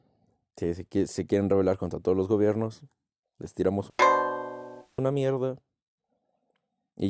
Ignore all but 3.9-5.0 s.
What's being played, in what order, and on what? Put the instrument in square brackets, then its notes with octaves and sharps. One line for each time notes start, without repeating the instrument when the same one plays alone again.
[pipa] B2 D4 C5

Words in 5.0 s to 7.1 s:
una mierda y